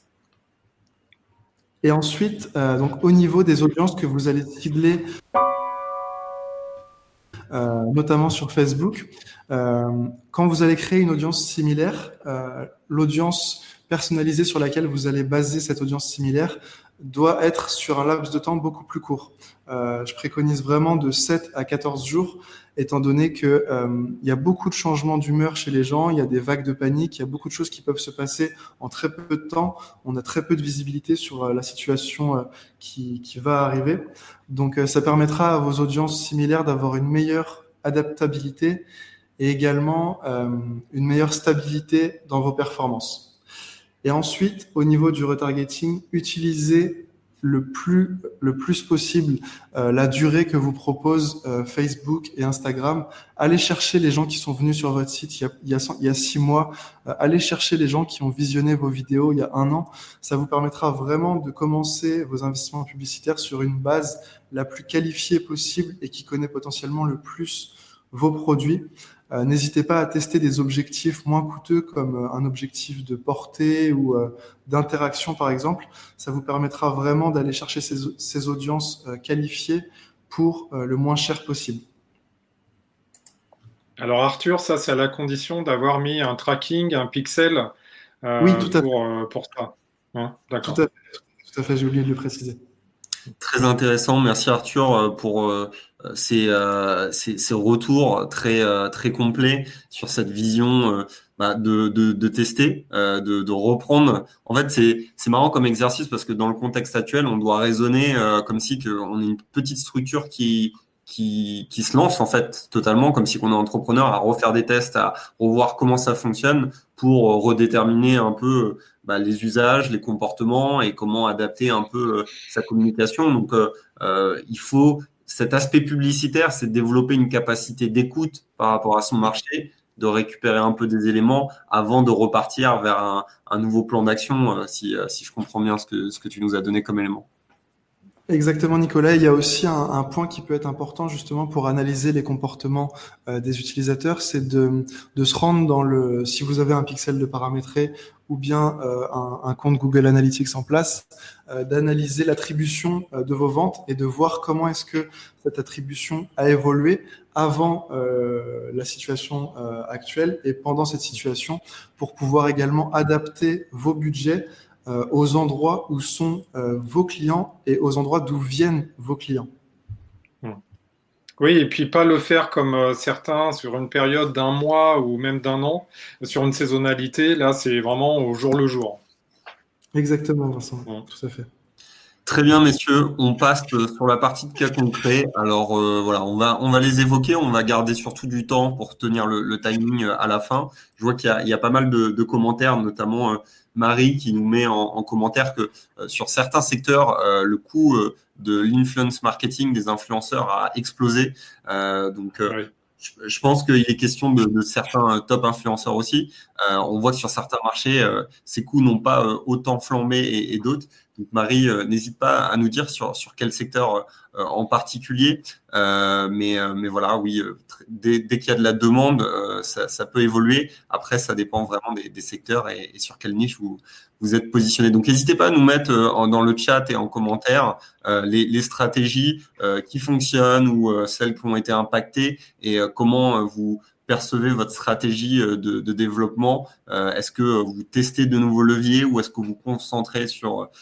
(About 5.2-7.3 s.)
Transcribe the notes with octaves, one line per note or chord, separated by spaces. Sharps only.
C#5 F#5 B5 C#6 D6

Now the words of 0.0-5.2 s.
Et ensuite, euh, donc au niveau des audiences que vous allez cibler,